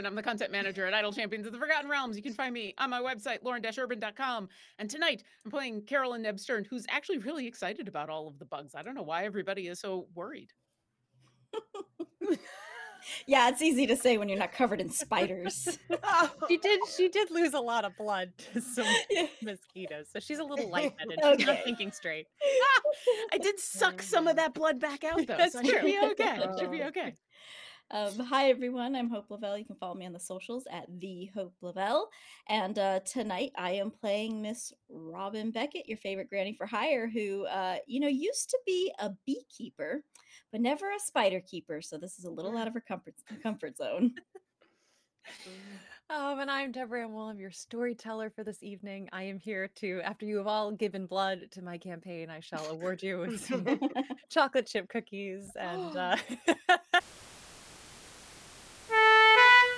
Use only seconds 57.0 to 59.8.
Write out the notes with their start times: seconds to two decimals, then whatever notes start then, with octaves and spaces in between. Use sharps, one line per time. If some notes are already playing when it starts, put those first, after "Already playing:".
58.92 A4
59.36 B4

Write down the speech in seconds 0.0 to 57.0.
I'm the content manager at Idle Champions of the Forgotten Realms. You can find me on my website, lauren-urban.com. And tonight, I'm playing Carolyn Neb Stern, who's actually really excited about all of the bugs. I don't know why everybody is so worried. yeah, it's easy to say when you're not covered in spiders. She did. She did lose a lot of blood to some Yeah. mosquitoes, so she's a little lightheaded. She's not thinking straight. I did suck some of that blood back out though. That's so I should be true. okay. It should be oh. okay. Um, hi everyone, I'm Hope Lavelle. You can follow me on the socials at the Hope Lavelle. And uh, tonight I am playing Miss Robin Beckett, your favorite granny for hire, who uh, you know used to be a beekeeper, but never a spider keeper. So this is a little out of her comfort comfort zone. Um, and I'm Deborah Ann Woll. I'm your storyteller for this evening. I am here to, after you have all given blood to my campaign, I shall award you with some chocolate chip cookies and uh,